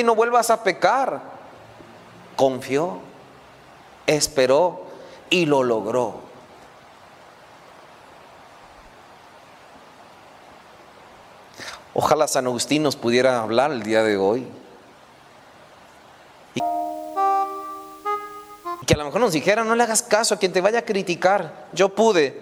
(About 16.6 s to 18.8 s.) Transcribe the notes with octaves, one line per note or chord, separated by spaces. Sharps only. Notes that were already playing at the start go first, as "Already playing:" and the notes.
Already playing: D#4 A#4 F5
G4
G#4
F4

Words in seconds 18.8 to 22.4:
que a lo mejor nos dijera, no le hagas caso a quien te vaya a criticar. Yo pude,